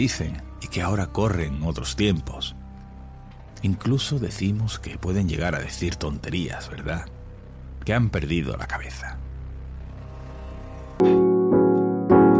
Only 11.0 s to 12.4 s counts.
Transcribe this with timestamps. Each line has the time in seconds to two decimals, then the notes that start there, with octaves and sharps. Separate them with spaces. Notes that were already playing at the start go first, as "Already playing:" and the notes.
Already playing: A2 F#3 C#4 F#4 G#4 B4
11.51 A2 F#3 C#4 G#4 B4
12.10 A2 F#3 C#4 F#4 G#4 B4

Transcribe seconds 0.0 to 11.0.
dicen y que ahora corren otros tiempos. Incluso decimos que pueden llegar a decir tonterías, ¿verdad? Que han perdido la cabeza.